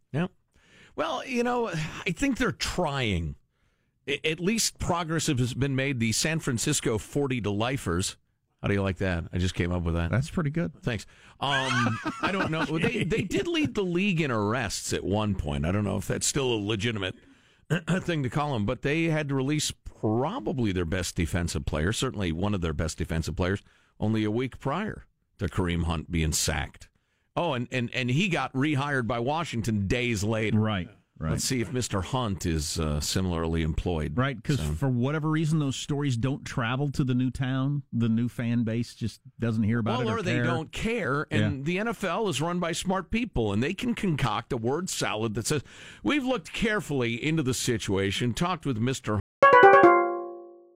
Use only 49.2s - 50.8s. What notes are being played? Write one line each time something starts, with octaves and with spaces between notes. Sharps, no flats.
C#5
B4
G4
C#5
F4